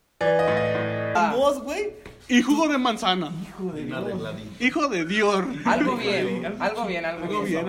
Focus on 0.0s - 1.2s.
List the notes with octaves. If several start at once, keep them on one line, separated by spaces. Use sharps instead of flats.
E3 D5
D#5
A2
D#5
A2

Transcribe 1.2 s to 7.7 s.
Con vos, güey. Y jugo de manzana. Hijo de arregladita. Hijo de Dios. Algo bien, algo bien, algo Algo bien.